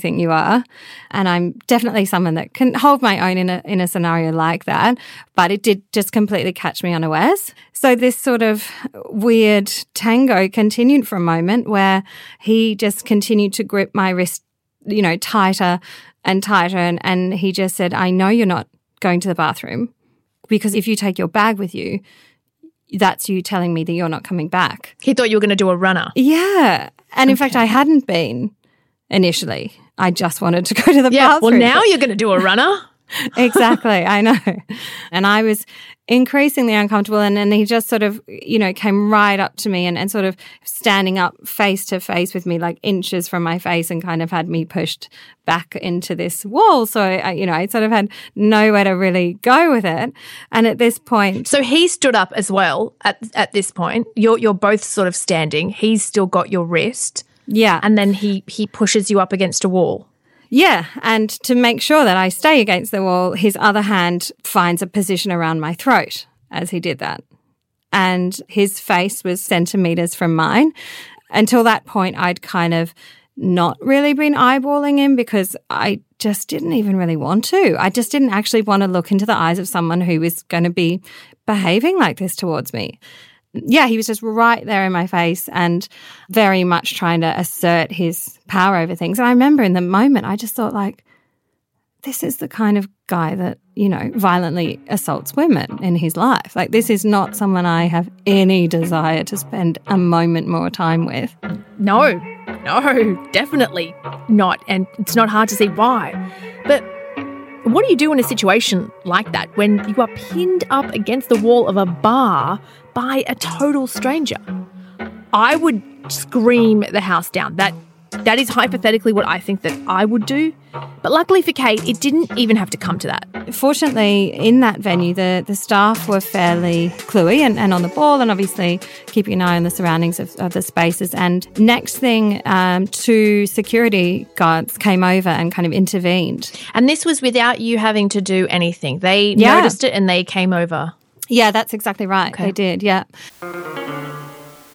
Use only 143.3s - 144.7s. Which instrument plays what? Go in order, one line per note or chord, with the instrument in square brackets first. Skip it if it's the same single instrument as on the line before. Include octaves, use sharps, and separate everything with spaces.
[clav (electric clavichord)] F3
F3
D#3
C#4
D3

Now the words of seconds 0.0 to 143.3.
think you are? And I'm definitely someone that can hold my own in a in a scenario like that. But it did just completely catch me unawares. So this sort of weird tango continued for a moment where he just continued to grip my wrist, you know, tighter and tighter, and, and he just said, "I know you're not going to the bathroom." Because if you take your bag with you, that's you telling me that you're not coming back. He thought you were going to do a runner. Yeah. And in fact, I hadn't been initially. I just wanted to go to the yeah, bathroom. Well, now you're going to do a runner. exactly. I know. And I was increasingly uncomfortable. And then he just sort of, you know, came right up to me and, and sort of standing up face to face with me, like inches from my face, and kind of had me pushed back into this wall. So, I, you know, I sort of had nowhere to really go with it. And at this point. So he stood up as well at, at this point. You're, you're both sort of standing. He's still got your wrist. Yeah. And then he, he pushes you up against a wall. Yeah. And to make sure that I stay against the wall, his other hand finds a position around my throat as he did that. And his face was centimeters from mine. Until that point, I'd kind of not really been eyeballing him because I just didn't even really want to. I just didn't actually want to look into the eyes of someone who was going to be behaving like this towards me yeah, he was just right there in my face and very much trying to assert his power over things. And I remember in the moment, I just thought, like, this is the kind of guy that, you know, violently assaults women in his life. Like, this is not someone I have any desire to spend a moment more time with. No, no, definitely not. And it's not hard to see why. But what do you do in a situation like that when you are pinned up against the wall of a bar by a total stranger. I would scream the house down. That that is hypothetically what I think that I would do. But luckily for Kate, it didn't even have to come to that. Fortunately, in that venue, the, the staff were fairly cluey and, and on the ball, and obviously keeping an eye on the surroundings of, of the spaces. And next thing, um, two security guards came over and kind of intervened. And this was without you having to do anything. They yeah. noticed it and they came over. Yeah, that's exactly right. Okay. They did. Yeah.